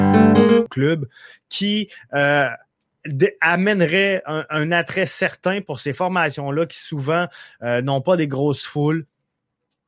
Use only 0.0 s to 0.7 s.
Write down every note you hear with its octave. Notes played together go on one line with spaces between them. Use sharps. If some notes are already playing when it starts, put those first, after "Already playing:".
Already playing: G2 D3 G3
A3
G#3 A#3
A#3